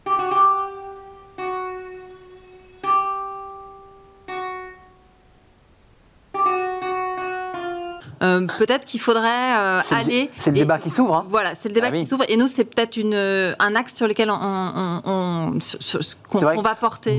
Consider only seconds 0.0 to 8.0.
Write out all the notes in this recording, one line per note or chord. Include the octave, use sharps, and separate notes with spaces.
G4
F#4
G4
F#4
G4
F#4
G4
F#4
F#4
F#4
F4